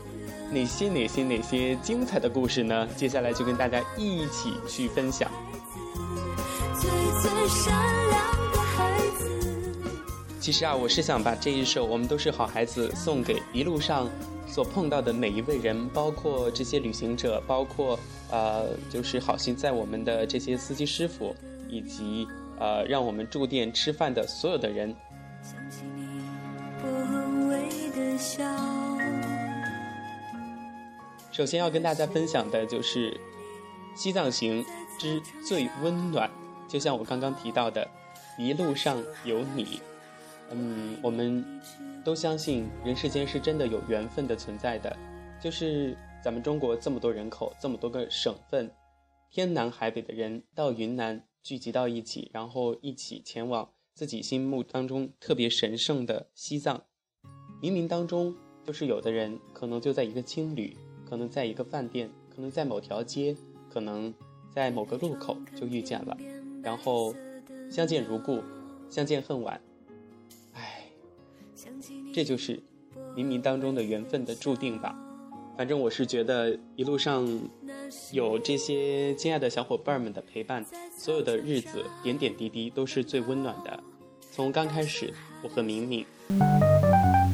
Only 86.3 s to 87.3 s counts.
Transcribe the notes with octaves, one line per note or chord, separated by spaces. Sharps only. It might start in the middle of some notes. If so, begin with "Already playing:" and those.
Already playing: G3
D3 F#5
G2 D#5
F#3 D5
G5
F#2 F#5
G5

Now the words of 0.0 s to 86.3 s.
哪些、哪些、哪些精彩的故事呢？接下来就跟大家一起去分享。其实啊，我是想把这一首《我们都是好孩子》送给一路上所碰到的每一位人，包括这些旅行者，包括呃，就是好心在我们的这些司机师傅，以及呃，让我们住店吃饭的所有的人。想起你微的笑首先要跟大家分享的就是西藏行之最温暖，就像我刚刚提到的，一路上有你。嗯，我们都相信人世间是真的有缘分的存在的，就是咱们中国这么多人口，这么多个省份，天南海北的人到云南聚集到一起，然后一起前往自己心目当中特别神圣的西藏。冥冥当中，就是有的人可能就在一个青旅，可能在一个饭店，可能在某条街，可能在某个路口就遇见了，然后相见如故，相见恨晚。这就是冥冥当中的缘分的注定吧。反正我是觉得一路上有这些亲爱的小伙伴们的陪伴，所有的日子点点滴滴都是最温暖的。从刚开始我和明明，